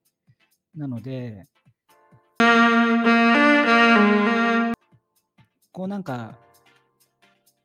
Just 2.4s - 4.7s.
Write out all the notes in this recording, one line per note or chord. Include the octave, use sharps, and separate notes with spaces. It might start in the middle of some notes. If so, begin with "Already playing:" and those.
Already playing: A#3
A#3
D4
A#3
G#3
A#3